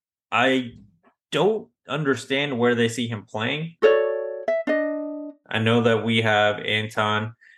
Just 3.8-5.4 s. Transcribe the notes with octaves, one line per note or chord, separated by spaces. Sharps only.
F#4 A4 C#5 D5
E5
D4 D#5